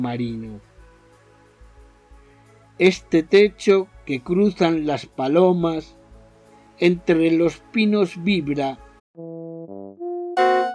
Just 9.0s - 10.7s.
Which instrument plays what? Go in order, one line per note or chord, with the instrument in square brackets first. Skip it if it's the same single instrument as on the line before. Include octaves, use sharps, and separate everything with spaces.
[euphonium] E3
G2
F4
[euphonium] A#3 [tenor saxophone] C4 [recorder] F#4 [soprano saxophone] F#5